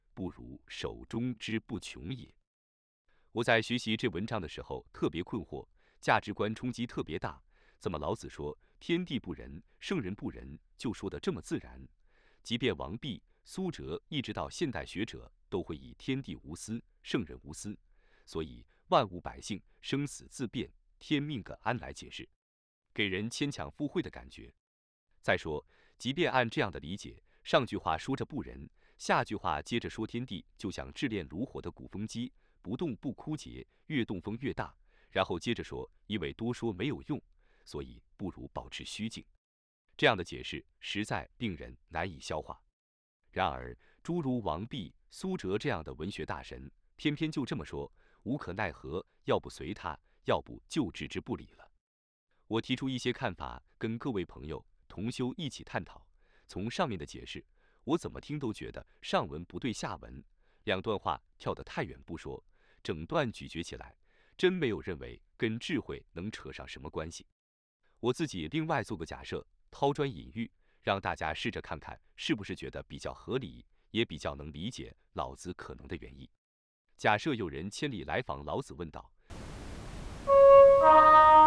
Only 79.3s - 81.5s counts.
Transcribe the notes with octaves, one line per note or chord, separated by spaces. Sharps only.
C#5
D#4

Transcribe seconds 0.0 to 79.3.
不如守中之不穷也。我在学习这文章的时候特别困惑，价值观冲击特别大。怎么老子说天地不仁，圣人不仁，就说的这么自然？即便王弼、苏辙，一直到现代学者，都会以天地无私、圣人无私，所以万物百姓生死自变，天命个安来解释，给人牵强附会的感觉。再说，即便按这样的理解，上句话说着不仁，下句话接着说天地就像炽炼炉火的鼓风机，不动不枯竭，越动风越大。然后接着说，因为多说没有用，所以不如保持虚静。这样的解释实在令人难以消化。然而，诸如王弼、苏辙这样的文学大神，偏偏就这么说，无可奈何，要不随他，要不就置之不理了。我提出一些看法，跟各位朋友同修一起探讨。从上面的解释，我怎么听都觉得上文不对下文，两段话跳得太远不说，整段咀嚼起来，真没有认为跟智慧能扯上什么关系。我自己另外做个假设。抛砖引玉，让大家试着看看是不是觉得比较合理，也比较能理解老子可能的原意。假设有人千里来访老子，问道：